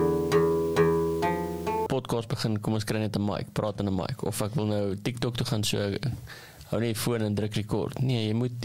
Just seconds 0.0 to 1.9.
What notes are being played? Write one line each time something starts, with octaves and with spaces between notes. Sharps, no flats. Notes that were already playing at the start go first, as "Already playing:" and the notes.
Already playing: E2 D3
E2
E2
F3
A3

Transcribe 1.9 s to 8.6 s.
podcast begin, kom ons kry net 'n mic, praat in 'n mic of ek wil nou TikTok toe gaan so hou net die foon en druk record. Nee, jy moet